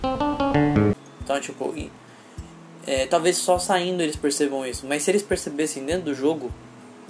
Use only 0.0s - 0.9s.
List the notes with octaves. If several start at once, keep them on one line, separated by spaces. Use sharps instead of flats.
C4
D4
C#4
D3
G#2